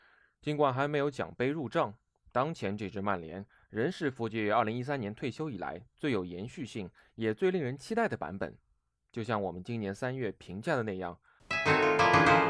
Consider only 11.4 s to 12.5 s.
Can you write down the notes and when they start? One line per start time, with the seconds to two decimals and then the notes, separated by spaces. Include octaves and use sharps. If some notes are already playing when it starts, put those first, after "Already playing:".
11.51 E5 G#5
11.66 D#3 A3 C4 F#4 C#5
11.82 F4
11.99 F3 A#3 E4 F4 D5
12.13 A2 E3 C#4 D4 F4 G#4
12.26 C#3 F3 G#3 A#3 B4 C5